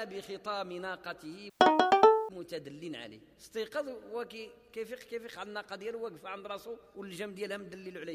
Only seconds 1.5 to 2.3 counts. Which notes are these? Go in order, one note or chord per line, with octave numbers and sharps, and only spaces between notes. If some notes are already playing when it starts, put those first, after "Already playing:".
F#4
D#4
F#4
G4
A4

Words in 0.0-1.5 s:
بخطام ناقته